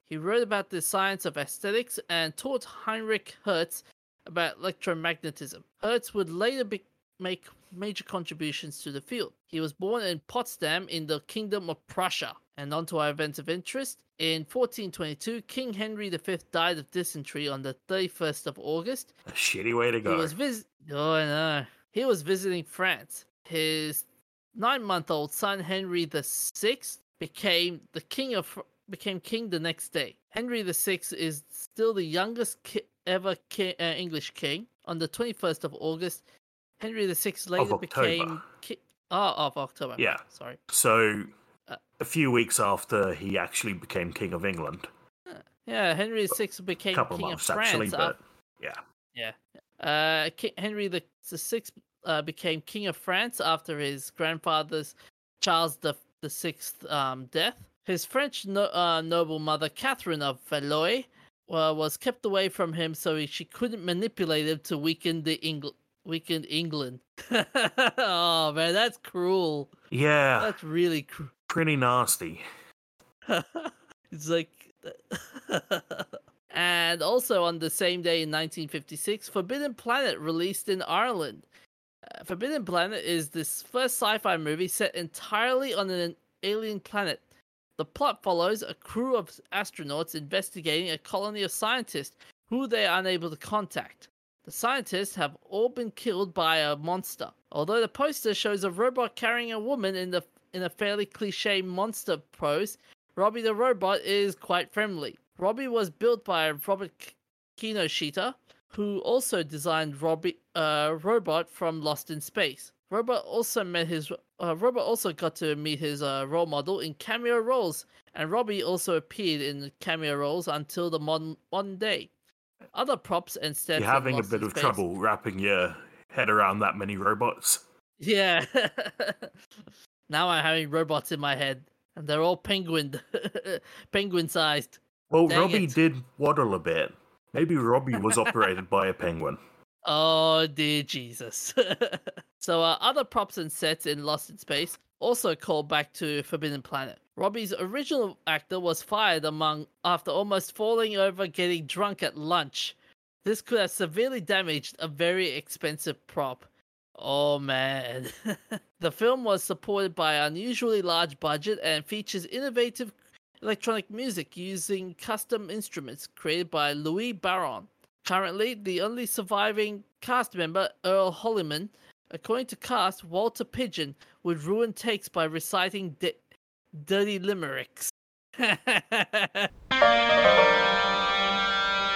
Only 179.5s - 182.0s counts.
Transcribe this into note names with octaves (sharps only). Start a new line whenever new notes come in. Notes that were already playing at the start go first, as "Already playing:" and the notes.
C4
A#3 D5 F5
D#5
D5
G3 C5 D#5
A#4 D5